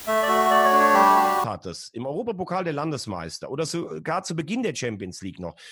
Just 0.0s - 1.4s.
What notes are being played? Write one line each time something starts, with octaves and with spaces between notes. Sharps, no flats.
A3 E5
D5
F#4 E5
A3 D5
C#5
D4
C#5
G3 G4
F#4